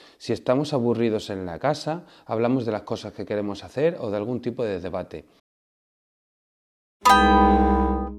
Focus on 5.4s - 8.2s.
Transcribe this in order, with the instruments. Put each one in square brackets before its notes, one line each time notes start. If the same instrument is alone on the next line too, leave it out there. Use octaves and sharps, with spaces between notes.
[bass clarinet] C2 [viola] G#3 D#4 [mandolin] B3 G5